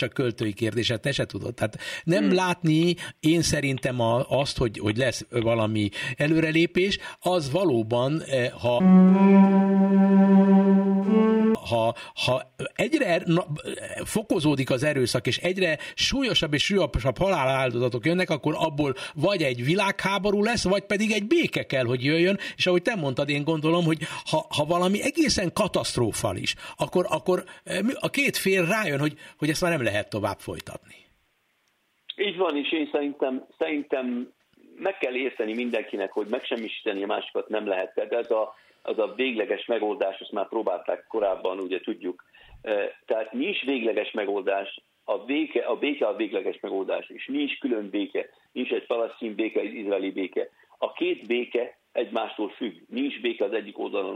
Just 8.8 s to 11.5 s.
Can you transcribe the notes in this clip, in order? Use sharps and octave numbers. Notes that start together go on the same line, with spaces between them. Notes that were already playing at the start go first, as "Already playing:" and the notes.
Already playing: F#3
G3
G3
A3